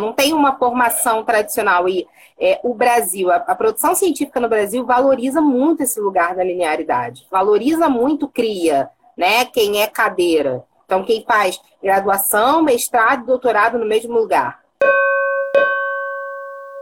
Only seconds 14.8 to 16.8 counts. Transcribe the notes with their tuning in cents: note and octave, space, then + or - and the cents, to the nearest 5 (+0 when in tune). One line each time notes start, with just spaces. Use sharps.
C#5 -10
C#5 -5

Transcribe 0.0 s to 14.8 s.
Eu não tenho uma formação tradicional. E é, o Brasil, a, a, produção científica no Brasil valoriza muito esse lugar da linearidade, valoriza muito cria, né? Quem é cadeira. Então, quem faz graduação, mestrado doutorado no mesmo lugar.